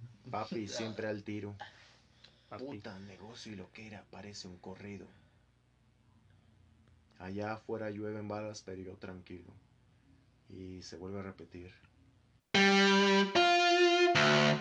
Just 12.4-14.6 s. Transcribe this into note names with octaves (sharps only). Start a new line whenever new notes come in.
G3
F4
D2